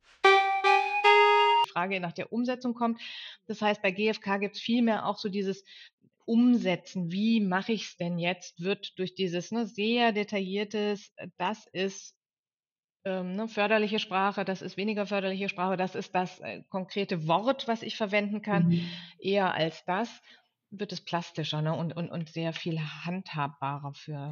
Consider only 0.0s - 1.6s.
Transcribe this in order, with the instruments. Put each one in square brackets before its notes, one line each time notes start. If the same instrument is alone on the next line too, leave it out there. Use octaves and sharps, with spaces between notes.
[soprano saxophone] G4 [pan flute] G5
[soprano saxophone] G4 [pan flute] G#5
[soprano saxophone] G#4 [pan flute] A#5